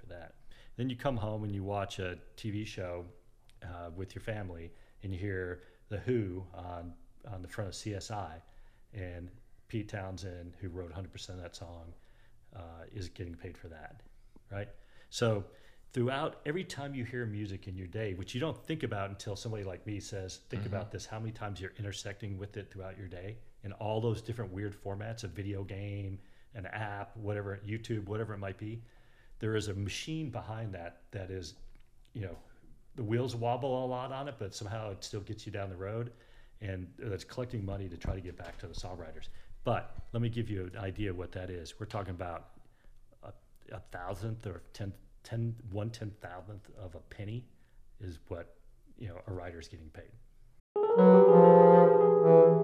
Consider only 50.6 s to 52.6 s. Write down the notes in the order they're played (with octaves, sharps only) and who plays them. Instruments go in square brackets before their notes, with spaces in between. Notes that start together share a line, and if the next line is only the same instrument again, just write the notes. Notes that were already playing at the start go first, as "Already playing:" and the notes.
[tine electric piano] G#4
A4
A#4
[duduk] F#3 [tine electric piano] B4
[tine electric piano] G4
[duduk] F3 [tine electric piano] G#4
[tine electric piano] A4
G#4
G#4
[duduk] E3